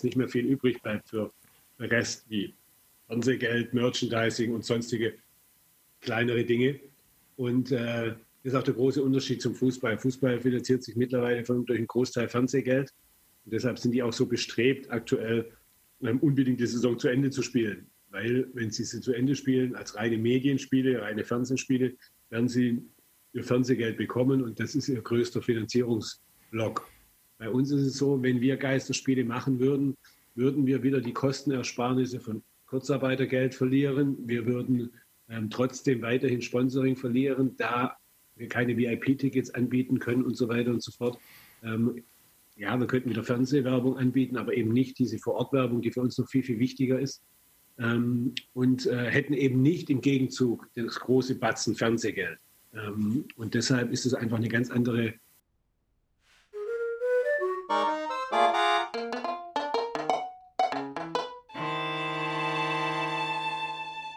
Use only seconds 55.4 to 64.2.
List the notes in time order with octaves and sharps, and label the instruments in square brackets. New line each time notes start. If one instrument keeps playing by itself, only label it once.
[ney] G#4
A#4
A#4
B4
D5
F#4
[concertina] G#3 D#4 A#4 D5 C#6
D#4
C5 E6
A3 A#3 F4 G#4 D5 D6
F4 G#4 F#5 A#5 D6
[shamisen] A#3
B3
F4
D4
A#4
D#3
F#5
F#5
C#3
E3
B4
[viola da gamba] D#3 E4 C5 [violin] A5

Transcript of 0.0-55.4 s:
nicht mehr viel übrig bleibt für den Rest wie Fernsehgeld, Merchandising und sonstige kleinere Dinge. Und äh, das ist auch der große Unterschied zum Fußball. Fußball finanziert sich mittlerweile durch einen Großteil Fernsehgeld. Und deshalb sind die auch so bestrebt, aktuell ähm, unbedingt die Saison zu Ende zu spielen. Weil, wenn sie sie zu Ende spielen, als reine Medienspiele, reine Fernsehspiele, werden sie ihr Fernsehgeld bekommen und das ist ihr größter Finanzierungsblock. Bei uns ist es so, wenn wir Geisterspiele machen würden, würden wir wieder die Kostenersparnisse von Kurzarbeitergeld verlieren. Wir würden ähm, trotzdem weiterhin Sponsoring verlieren, da wir keine VIP-Tickets anbieten können und so weiter und so fort. Ähm, ja, wir könnten wieder Fernsehwerbung anbieten, aber eben nicht diese Vorortwerbung, die für uns noch viel, viel wichtiger ist. ähm, und äh, hätten eben nicht im Gegenzug das große Batzen Fernsehgeld. Ähm, und deshalb ist es einfach eine ganz andere